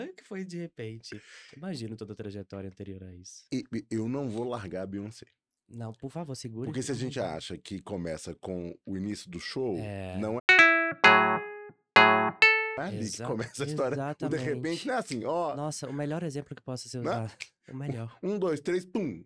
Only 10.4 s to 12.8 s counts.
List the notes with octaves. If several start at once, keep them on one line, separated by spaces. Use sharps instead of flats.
F#4
E4
A2 F#3 G#4
A2 F#3 G#4
A4